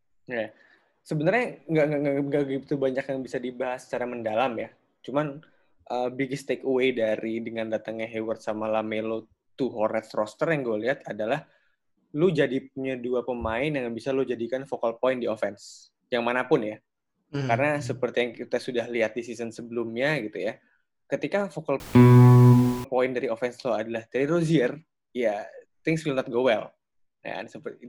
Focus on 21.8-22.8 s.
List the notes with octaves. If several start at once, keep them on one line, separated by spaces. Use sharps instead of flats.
B2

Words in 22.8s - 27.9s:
point dari offense lo adalah Terry Rozier, ya things will not go well. Ya, seperti